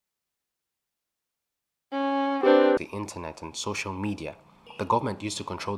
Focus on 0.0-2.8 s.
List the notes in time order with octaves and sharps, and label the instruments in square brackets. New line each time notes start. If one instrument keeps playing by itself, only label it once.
[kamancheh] C#4
[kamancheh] C4 D4 [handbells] G4 B4 C5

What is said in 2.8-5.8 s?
the internet and social media, the government used to control